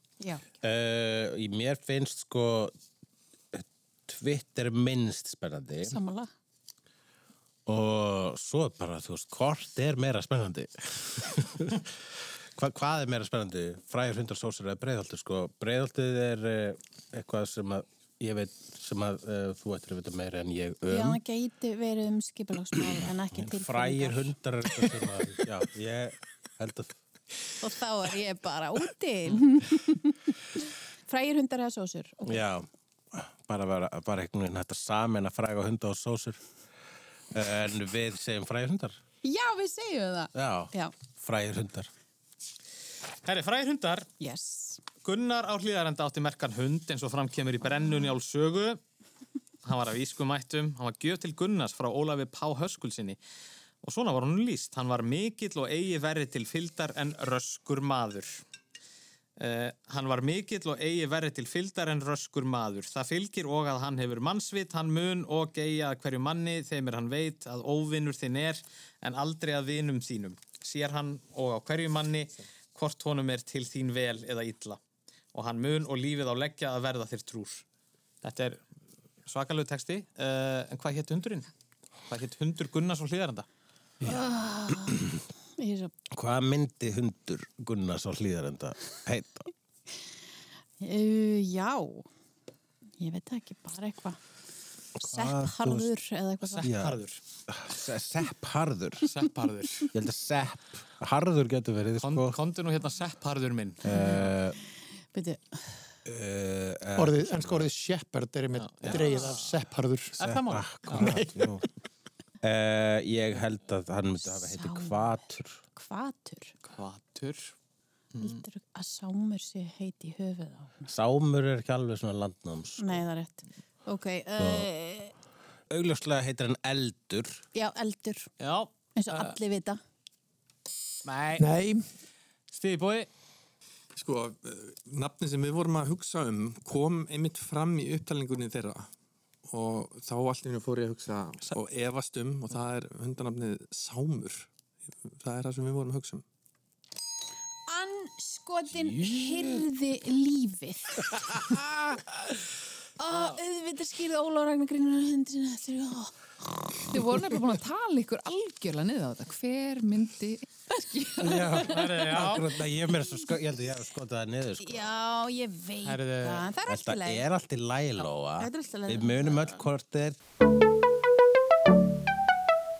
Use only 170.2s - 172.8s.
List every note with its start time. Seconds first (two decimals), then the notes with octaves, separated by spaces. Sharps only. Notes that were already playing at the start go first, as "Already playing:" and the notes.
170.40 D2 D3 A3 B4
170.61 A4
170.83 B4
171.04 B4
171.19 B4
171.35 C5
171.51 E5
171.66 D2 D3 F#3 A3 D5
172.07 G5
172.29 F#5
172.49 E5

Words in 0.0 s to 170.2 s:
Já. Uh, í mér finnst sko Twitter minnst spennandi Samanlega. Og svo bara, þú veist, hvort er meira spennandi? Hva, hvað er meira spennandi? Frægir hundar sósur eða breiðholtið sko? Breiðholtið er uh, eitthvað sem að ég veit sem að uh, þú ættir að vita meira en ég Já, um. það gæti verið um skipulagsmál en ekki Frægir tilfinningar. hundar er eitthvað sem að, já, ég held að Og þá er ég bara úti. Frægir hundar eða sósur. Ok. Já, bara, bara, bara einhvern veginn þetta samin að fræga hunda og sósur. En við segjum frægir hundar. Já, við segjum það. Já, Já. frægir hundar. Herri, fræðir hundar, Yes. Gunnar á hlýðarenda átti merkan hund eins og framkemur í brennunni á sögu. Hann var af ískumættum, hann var gjöf til Gunnars frá Ólafi Pá Höskulsinni. Og svona var hún líst, hann var mikill og eigi verri til fylgdar en röskur maður. Uh, hann var mikill og eigi verri til fylgdar en röskur maður. Það fylgir og að hann hefur mannsvit, hann mun og eigi að hverju manni þeim er hann veit að óvinnur þinn er en aldrei að vinum þínum. Sér hann og á hverju manni hvort honum er til þín vel eða illa. Og hann mun og lífið á leggja að verða þér trúr. Þetta er svakalegu texti, uh, en hvað hétt hundurinn? Hvað hétt hundur Gunnars og hlýðarenda? Ég er svo, Hvað myndi hundur Gunnars á hlýðarenda heita? uh, já, ég veit ekki, bara eitthvað. Seppharður eða eitthvað það. Seppharður. Se- Seppharður. Seppharður. Ég held að sepp, harður getur verið, Kon, sko. Kondu nú hérna seppharður minn. Uh, Byrju, uh, Orðið, ennska orðið shepherd er með dreigið af seppharður. Er það mál? Jú. Uh, ég held að hann myndi hafa heiti. Kvatur. kvatur. Kvatur. Lítur að sámur sé heiti í höfuð á. Sámur er ekki alveg svona landnáms. Nei, það er rétt. Ok, uh, Augljóslega heitir hann Eldur. já, eldur, Já. eins og allir vita. Nei. Nei, Stíði bói. Sko, nafni sem við vorum að hugsa um kom einmitt fram í upptalningunni þeirra og þá henni fór ég að hugsa og efast um og það er hundanafnið Sámur. Það er það sem við vorum að hugsa um. Anskotin hyrði lífið. Auðvitað skýrði Óla Ragnar Grínar hendur sinna eftir. Þið voru nefnilega búin að tala ykkur algjörlega niður á þetta. Hver myndi... Já, Herri, já. ég, er meira svo sko, ég held að ég hef skotað það niður, sko. Já, ég veit það, það er alltaf leið. er. Þetta er allt í lagi. Við munum öll hvort þið er